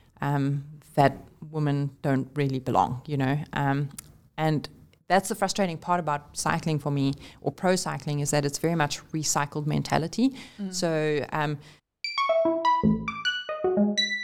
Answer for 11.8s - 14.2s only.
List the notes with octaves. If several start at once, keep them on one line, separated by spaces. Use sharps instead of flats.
D7
C#6
E5
E4
B5
A1
D6
F#6
D#5
F#4
G#3
B6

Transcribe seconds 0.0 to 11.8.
um, that women don't really belong, you know. Um, and that's the frustrating part about cycling for me or pro cycling is that it's very much recycled mentality. Mm. So um,